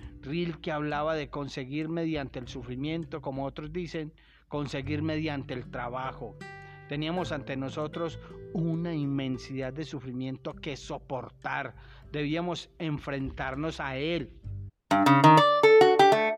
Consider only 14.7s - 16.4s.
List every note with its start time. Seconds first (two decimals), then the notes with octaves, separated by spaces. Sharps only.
14.91 G2
15.06 C#3
15.24 D#3
15.37 D5
15.63 A4
15.81 F#4
15.99 G4
16.12 A3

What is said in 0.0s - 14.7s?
Rilke hablaba de conseguir mediante el sufrimiento, como otros dicen, conseguir mediante el trabajo. Teníamos ante nosotros una inmensidad de sufrimiento que soportar. Debíamos enfrentarnos a él.